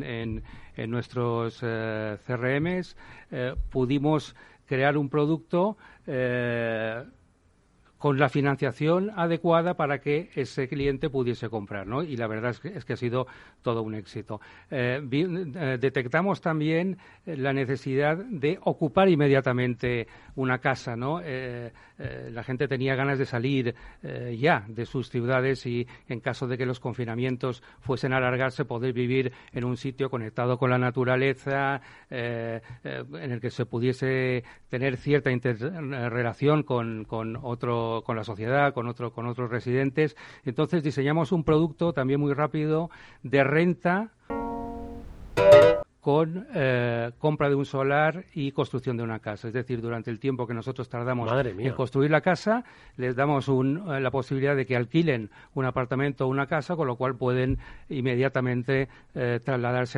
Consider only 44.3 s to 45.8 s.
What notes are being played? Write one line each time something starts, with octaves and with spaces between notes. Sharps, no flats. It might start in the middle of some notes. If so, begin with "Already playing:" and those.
Already playing: A#3 C#4
E3 G3
C#3 F3
E3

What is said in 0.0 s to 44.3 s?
en, en nuestros CRMs, pudimos crear un producto eh, con la financiación adecuada para que ese cliente pudiese comprar, ¿no? Y la verdad es que, ha sido todo un éxito. Eh, eh, detectamos también la necesidad de ocupar inmediatamente una casa, ¿no? La gente tenía ganas de salir ya de sus ciudades y, en caso de que los confinamientos fuesen a alargarse, poder vivir en un sitio conectado con la naturaleza, en el que se pudiese tener cierta interrelación con, con otro con la sociedad, con, otro, con otros residentes. Entonces diseñamos un producto también muy rápido de renta